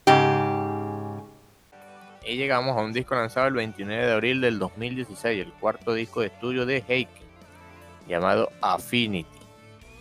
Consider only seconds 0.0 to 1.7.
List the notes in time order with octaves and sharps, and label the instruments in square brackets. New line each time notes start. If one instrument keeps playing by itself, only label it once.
[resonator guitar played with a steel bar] G#2 C#3 G4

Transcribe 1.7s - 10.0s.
Y llegamos a un disco lanzado el 29 de abril del 2016, el cuarto disco de estudio de Heike, llamado Affinity.